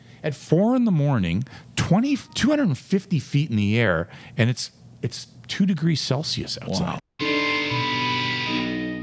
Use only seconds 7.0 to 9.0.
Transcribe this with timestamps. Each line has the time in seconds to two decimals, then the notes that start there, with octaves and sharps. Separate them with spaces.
7.21 G3 B3 D4 D#4 A4 C6
7.71 B2 B5
8.47 B1 D#5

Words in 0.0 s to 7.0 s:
At four in the morning, 20, 250 feet in the air, and it's it's two degrees Celsius outside.